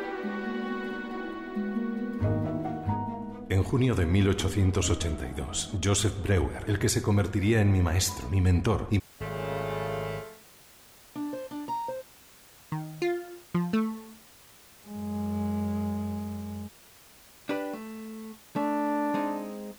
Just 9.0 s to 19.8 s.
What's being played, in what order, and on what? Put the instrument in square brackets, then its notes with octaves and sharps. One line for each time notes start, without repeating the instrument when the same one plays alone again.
[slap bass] G#1 [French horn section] F#2 A#2 C#3 [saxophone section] F3 G#3 A3
[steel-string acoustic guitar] D4
C5
D4
A#5
C5
[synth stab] D#3
F4
F3
A3
[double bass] F#2 G#3
[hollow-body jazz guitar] D4 G4 B4
A3
[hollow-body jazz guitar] A3 [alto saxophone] D4
[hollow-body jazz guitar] G#3 C4 D#4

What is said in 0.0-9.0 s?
Junio de 1882, Joseph Breuer, el que se convertiría en mi maestro, mi mentor y